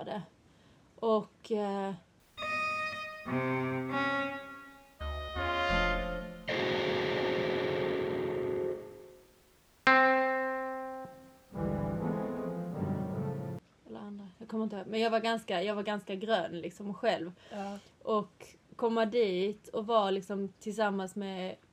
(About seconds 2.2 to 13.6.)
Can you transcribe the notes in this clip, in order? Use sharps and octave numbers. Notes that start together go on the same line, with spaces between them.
D#5
C3
C#4
D2 D#5
E2 C#4 F4 C#5
E1 F3 A3 D4
E4 F#4 G#4 A4 C5 D#5
C4
G#1 D2 E3 G3 G#3
E3 F3 G#3 A3 B3 C4
F3
F#2 B2 D3 D#3 F#3 G3
A2 C#3 F3 A3